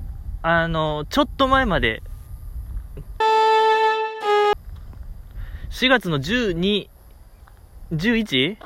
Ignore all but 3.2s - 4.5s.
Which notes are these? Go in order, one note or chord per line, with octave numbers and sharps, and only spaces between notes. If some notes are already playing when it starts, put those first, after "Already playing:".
Already playing: A4
G#4